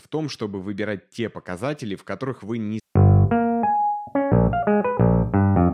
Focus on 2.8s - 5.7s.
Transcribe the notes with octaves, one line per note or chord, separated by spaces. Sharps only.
G1
A#3
G#5
C#4
A#1
F5
G#3
B4
A#1
G2
F2